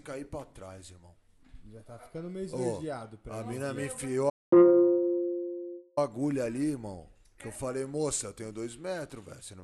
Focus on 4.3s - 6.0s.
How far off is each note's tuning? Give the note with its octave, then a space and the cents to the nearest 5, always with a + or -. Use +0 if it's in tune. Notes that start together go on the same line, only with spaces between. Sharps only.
F4 +0 C5 +0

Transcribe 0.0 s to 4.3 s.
cair pra trás, irmão. Já tá ficando meio esverdeado pra A mina me enfiou